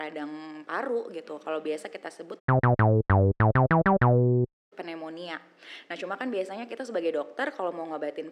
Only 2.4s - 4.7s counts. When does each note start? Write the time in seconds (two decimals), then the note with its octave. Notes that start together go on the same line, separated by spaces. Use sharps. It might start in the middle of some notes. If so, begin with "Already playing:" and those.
2.48 C3
2.63 B2
2.79 A2
3.10 G2
3.40 A2
3.55 C3
3.71 E3
3.86 G3
4.01 B2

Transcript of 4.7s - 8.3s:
pneumonia. Nah, cuma kan biasanya kita sebagai dokter kalau mau ngobatin